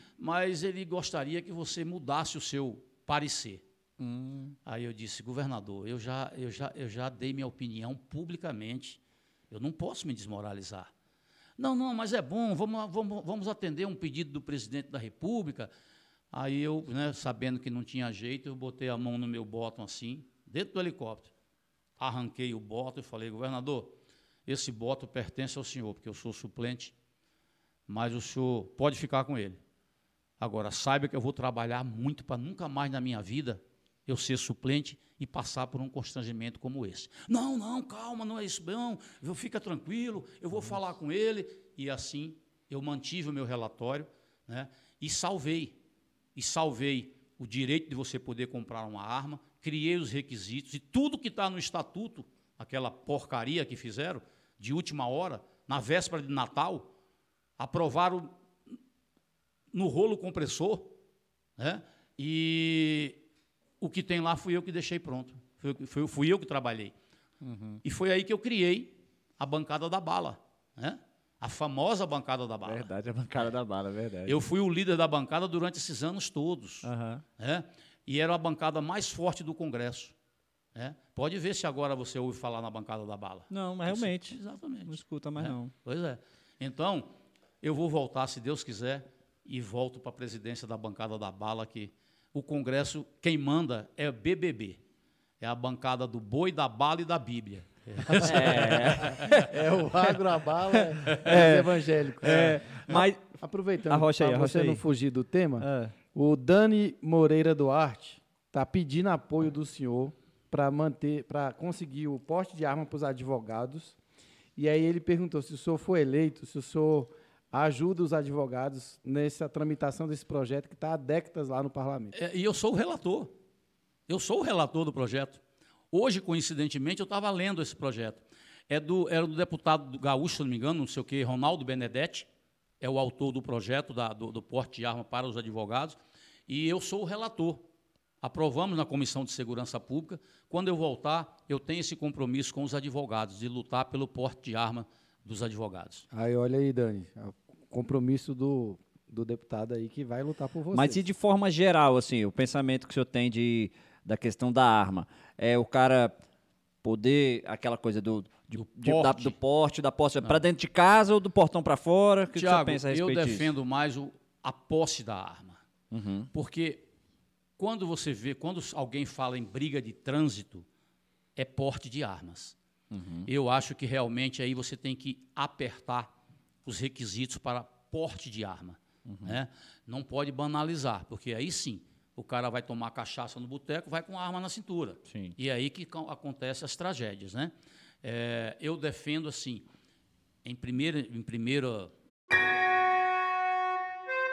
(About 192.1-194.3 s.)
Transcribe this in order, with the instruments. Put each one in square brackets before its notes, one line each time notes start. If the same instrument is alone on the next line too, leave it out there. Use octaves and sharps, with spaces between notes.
[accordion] F#4 [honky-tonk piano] G#6 A#6 D7
[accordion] C5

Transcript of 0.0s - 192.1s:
mas ele gostaria que você mudasse o seu parecer. Aí eu disse, governador, eu já, eu, já, eu já dei minha opinião publicamente, eu não posso me desmoralizar. Não, não, mas é bom, vamos, vamos, vamos atender um pedido do presidente da República. Aí eu, né, sabendo que não tinha jeito, eu botei a mão no meu bottom assim, dentro do helicóptero. Arranquei o bottom e falei, governador, esse bottom pertence ao senhor, porque eu sou suplente, mas o senhor pode ficar com ele. Agora, saiba que eu vou trabalhar muito para nunca mais na minha vida eu ser suplente e passar por um constrangimento como esse. Não, não, calma, não é isso, não. Eu fica tranquilo, eu vou falar com ele. E assim eu mantive o meu relatório né, e salvei. E salvei o direito de você poder comprar uma arma, criei os requisitos e tudo que está no estatuto, aquela porcaria que fizeram, de última hora, na véspera de Natal, aprovaram no rolo compressor, né? E o que tem lá fui eu que deixei pronto. Fui, fui, fui eu que trabalhei. E foi aí que eu criei a bancada da bala, né? A famosa bancada da bala. Verdade, a bancada da bala, verdade. Eu fui o líder da bancada durante esses anos todos. Aham. né? E era a bancada mais forte do Congresso. né? Pode ver se agora você ouve falar na bancada da bala. Não, mas realmente. Exatamente. Não escuta mais, É, não. Pois é. Então, eu vou voltar, se Deus quiser, e volto para a presidência da bancada da bala, que o Congresso, quem manda é BBB. É a bancada do boi, da bala e da Bíblia. É o agro, a bala, é, os evangélicos. É, mas. Aproveitando, para você aí. não fugir do tema, É. o Dani Moreira Duarte está pedindo apoio do senhor para manter, para conseguir o porte de arma para os advogados. E aí ele perguntou se o senhor for eleito, se o senhor ajuda os advogados nessa tramitação desse projeto que está há décadas lá no parlamento. É, e eu sou o relator. Eu sou o relator do projeto. Hoje, coincidentemente, eu estava lendo esse projeto. É do, era do deputado do gaúcho, se não me engano, não sei o quê, Ronaldo Benedetti, é o autor do projeto da- do, do porte de arma para os advogados, e eu sou o relator. Aprovamos na Comissão de Segurança Pública. Quando eu voltar, eu tenho esse compromisso com os advogados, de lutar pelo porte de arma dos advogados. Aí olha aí, Dani, o compromisso do, do deputado aí que vai lutar por você. Mas e de forma geral, assim, o pensamento que o senhor tem de, da questão da arma? É o cara poder, aquela coisa do, de- Do de- da- porte. do porte, da posse, para dentro de casa ou do portão para fora? O que, que o senhor Tiago, pensa a eu respeito disso? defendo mais o- a posse da arma. Uhum. Porque quando você vê, quando alguém fala em briga de trânsito, é porte de armas. Uhum. Eu acho que realmente aí você tem que apertar os requisitos para porte de arma. Uhum. Né? Não pode banalizar, porque aí sim o cara vai tomar cachaça no boteco, vai com a arma na cintura. Sim. E é aí que co- acontecem as tragédias. Né? É, eu defendo assim, em primeira, em primeira